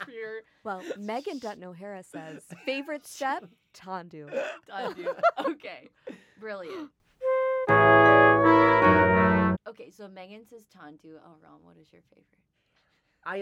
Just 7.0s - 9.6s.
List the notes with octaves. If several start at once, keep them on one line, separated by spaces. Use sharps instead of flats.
C5
A1 G#4 C#5
D5 B6
E4 A#4
F#2 C#4 D#4 F#4
A2 A3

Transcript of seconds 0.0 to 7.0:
here. well, Meaghan Dutton-O'Hara says favorite step tendu. Tandu. okay. Brilliant.